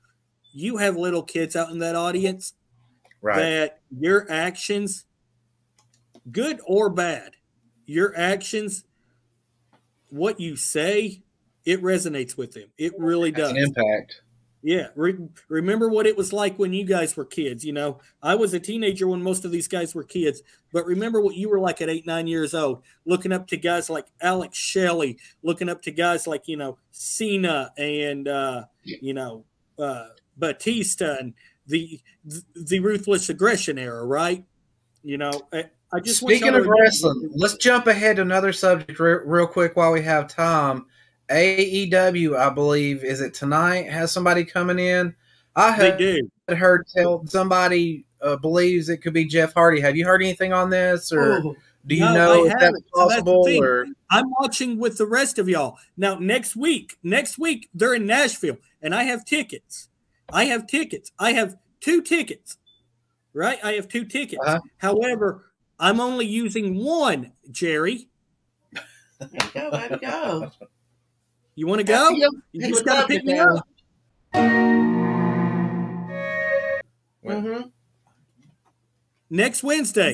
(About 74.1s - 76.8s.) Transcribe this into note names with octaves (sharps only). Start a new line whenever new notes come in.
A#3 D#4 F#4 A#4
B2 F3
C#5 D#5